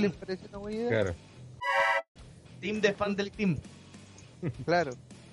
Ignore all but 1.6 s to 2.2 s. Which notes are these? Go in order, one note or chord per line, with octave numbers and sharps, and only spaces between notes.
C#5 E5 G5 A#5 B5